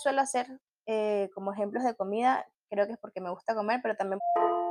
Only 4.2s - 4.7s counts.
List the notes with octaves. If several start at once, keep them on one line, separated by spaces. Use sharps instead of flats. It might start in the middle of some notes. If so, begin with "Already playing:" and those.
Already playing: F5
F4 A4 E5 A5 C6